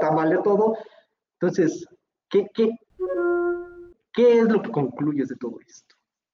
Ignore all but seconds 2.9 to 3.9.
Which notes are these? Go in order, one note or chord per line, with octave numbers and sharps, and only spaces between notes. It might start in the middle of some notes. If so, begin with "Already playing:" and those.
F#4
C#5
F4